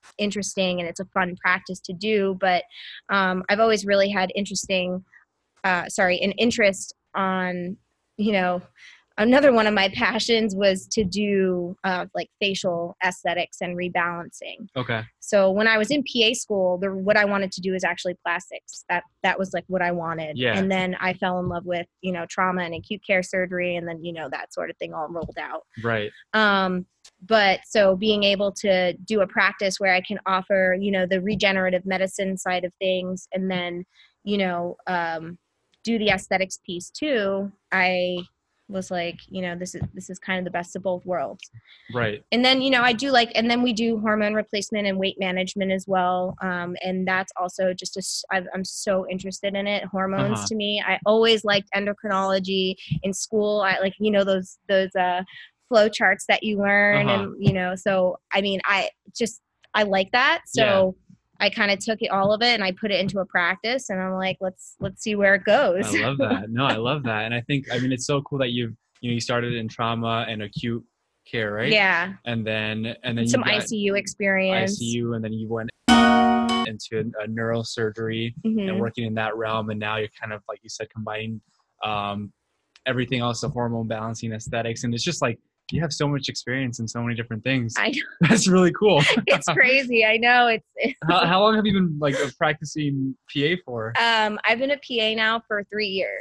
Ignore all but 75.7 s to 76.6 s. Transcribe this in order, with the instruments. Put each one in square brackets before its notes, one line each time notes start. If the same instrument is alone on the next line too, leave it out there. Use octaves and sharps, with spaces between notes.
[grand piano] A#3 [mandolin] F#4 A#4 D#5 F#5
[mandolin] F#4